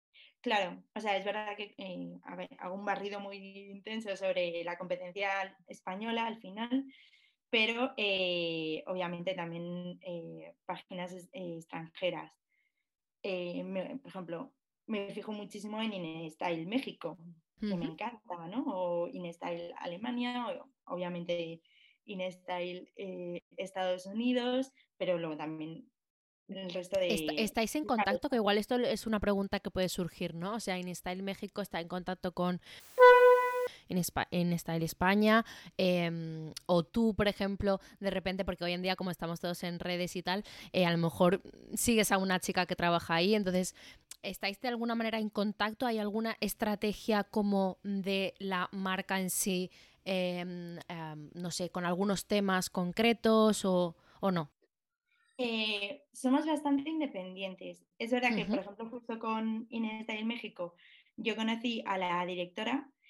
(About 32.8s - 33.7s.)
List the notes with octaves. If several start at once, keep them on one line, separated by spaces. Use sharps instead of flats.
B4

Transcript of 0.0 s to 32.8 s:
Claro, o sea, es verdad que eh, hago un barrido muy intenso sobre la competencia española al final, pero obviamente también páginas extranjeras. por ejemplo, me fijo muchísimo en InStyle México, que me encanta, ¿no? O InStyle Alemania, o, obviamente InStyle eh, Estados Unidos, pero luego también el resto de... ¿Estáis en contacto? Que igual esto es una pregunta que puede surgir, ¿no? O sea, InStyle México está en contacto con